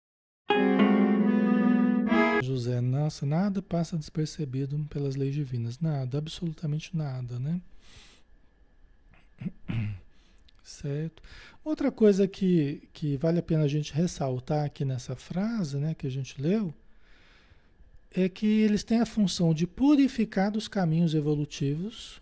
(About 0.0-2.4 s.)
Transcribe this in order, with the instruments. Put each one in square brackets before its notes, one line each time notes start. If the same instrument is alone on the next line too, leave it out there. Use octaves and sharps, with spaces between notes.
[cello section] G3 C4 F#4 [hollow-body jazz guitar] G#4
[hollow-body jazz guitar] G#3 A3 F4
[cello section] F#3 B3
A#3 E4 G#4